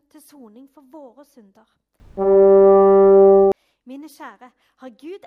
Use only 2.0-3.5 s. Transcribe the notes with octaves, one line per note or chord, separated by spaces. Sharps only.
G3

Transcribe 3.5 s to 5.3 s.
Mine kjære, har Gud